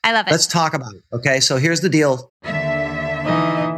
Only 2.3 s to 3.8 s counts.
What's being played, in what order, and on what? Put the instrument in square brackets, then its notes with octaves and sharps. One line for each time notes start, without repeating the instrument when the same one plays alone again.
[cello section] D#2 D3 E5
[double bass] E3 [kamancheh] D#4 D#5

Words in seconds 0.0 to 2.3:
I love it. Let's talk about it. Okay. So here's the deal.